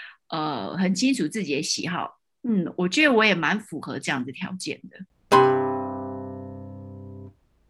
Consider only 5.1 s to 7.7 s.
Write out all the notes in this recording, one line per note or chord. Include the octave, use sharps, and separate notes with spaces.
G2 C3 B5 C6